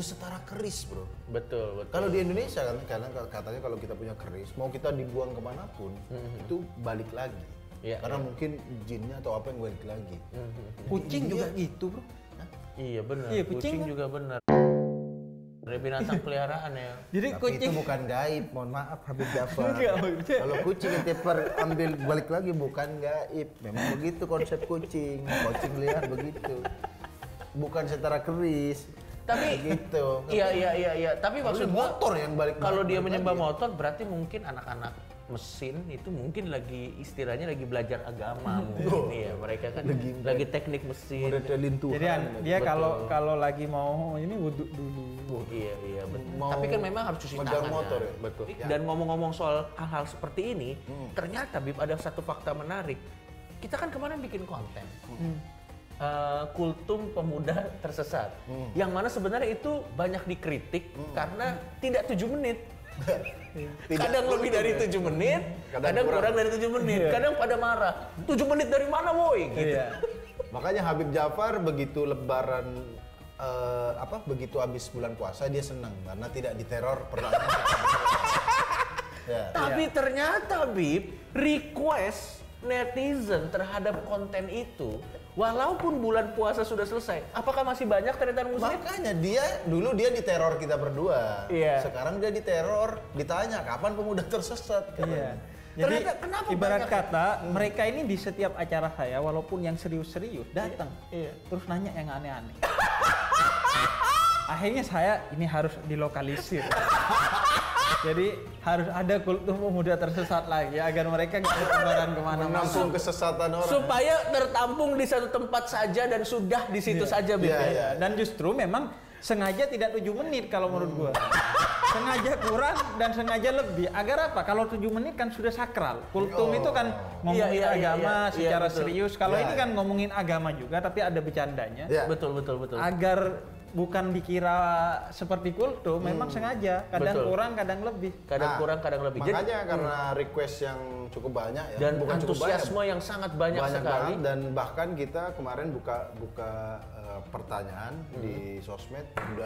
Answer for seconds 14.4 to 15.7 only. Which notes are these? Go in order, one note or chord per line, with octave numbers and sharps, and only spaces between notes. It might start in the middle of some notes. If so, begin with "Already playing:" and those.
D2